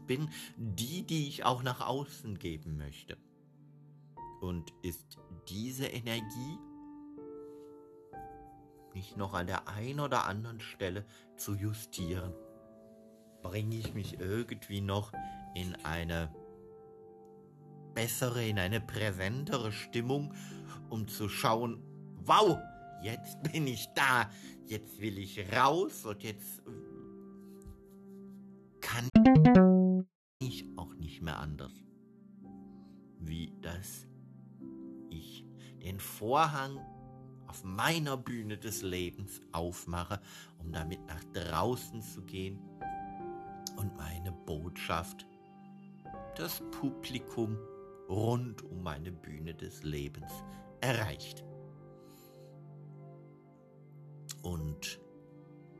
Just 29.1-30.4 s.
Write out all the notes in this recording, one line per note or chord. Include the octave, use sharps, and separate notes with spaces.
A3
C4
D#3
B3
F#3